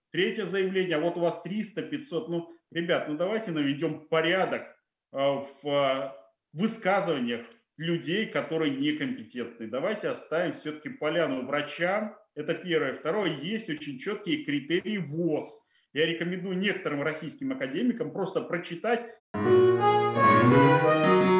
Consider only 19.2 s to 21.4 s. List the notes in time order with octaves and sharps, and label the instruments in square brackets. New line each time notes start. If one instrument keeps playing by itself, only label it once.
[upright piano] G#2
[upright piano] A#2 [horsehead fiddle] F#4
[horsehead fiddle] G#4
[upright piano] A#2 [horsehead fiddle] C#5
[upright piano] G#2
A#2
B2
[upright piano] C#3 [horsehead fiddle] B4
[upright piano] D#3
D#3
[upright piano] D#3 [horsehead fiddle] D#5
[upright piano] F#3
F#3